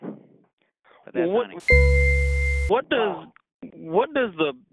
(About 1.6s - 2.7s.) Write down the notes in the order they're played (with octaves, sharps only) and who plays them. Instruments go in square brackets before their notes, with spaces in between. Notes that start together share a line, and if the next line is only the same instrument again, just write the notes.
[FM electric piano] C#2 B4 C7